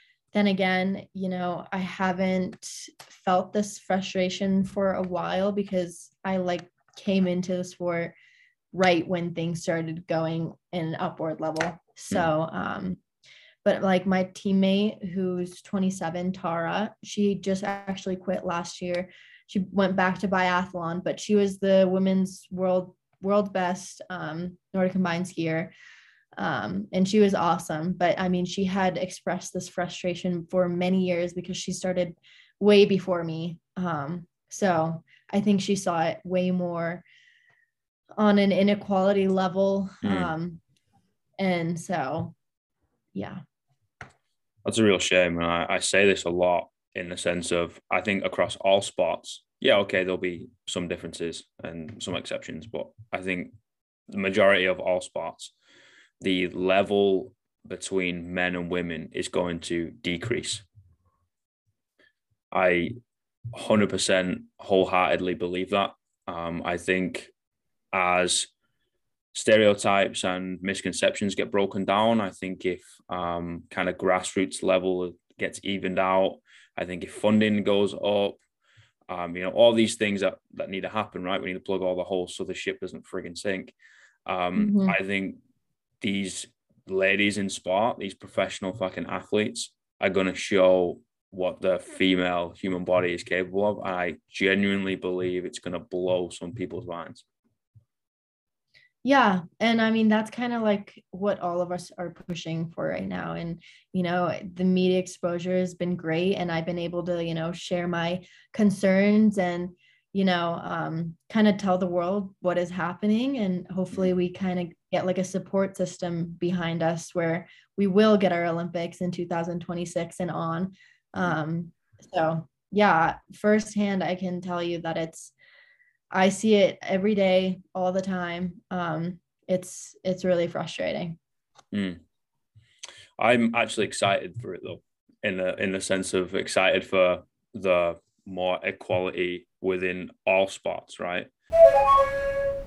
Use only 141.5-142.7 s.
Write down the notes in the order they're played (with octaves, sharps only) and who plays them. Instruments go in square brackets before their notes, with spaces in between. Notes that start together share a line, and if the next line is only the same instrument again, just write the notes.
[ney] E5
C#5
G#5
C#6
C#5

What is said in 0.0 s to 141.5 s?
then again, you know, I haven't felt this frustration for a while because I like came into the sport right when things started going in an upward level. So, um, but like my teammate who's 27, Tara, she just actually quit last year. She went back to biathlon, but she was the women's world world best um, Nordic combined skier. Um, and she was awesome. But I mean, she had expressed this frustration for many years because she started way before me. Um, so I think she saw it way more on an inequality level. Mm. Um, and so, yeah. That's a real shame. And I, I say this a lot in the sense of I think across all sports, yeah, okay, there'll be some differences and some exceptions, but I think the majority of all sports, the level between men and women is going to decrease. I 100% wholeheartedly believe that. Um, I think as stereotypes and misconceptions get broken down, I think if um, kind of grassroots level gets evened out, I think if funding goes up, um, you know, all these things that, that need to happen, right? We need to plug all the holes so the ship doesn't frigging sink. Um, mm-hmm. I think these ladies in sport, these professional fucking athletes, are going to show what the female human body is capable of. And I genuinely believe it's going to blow some people's minds. Yeah. And I mean, that's kind of like what all of us are pushing for right now. And, you know, the media exposure has been great. And I've been able to, you know, share my concerns and, you know, um, kind of tell the world what is happening. And hopefully we kind of get like a support system behind us where we will get our Olympics in 2026 and on. Um, so yeah, firsthand, I can tell you that it's, I see it every day, all the time. Um, it's, it's really frustrating. Mm. I'm actually excited for it though, in the, in the sense of excited for the more equality within all sports, right?